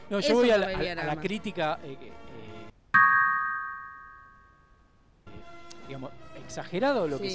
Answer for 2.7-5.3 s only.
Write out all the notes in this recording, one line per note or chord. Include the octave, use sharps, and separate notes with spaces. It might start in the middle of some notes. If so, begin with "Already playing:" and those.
C#6 D#6 G6 G#6 A#6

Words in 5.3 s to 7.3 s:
digamos, exagerado lo que Sí.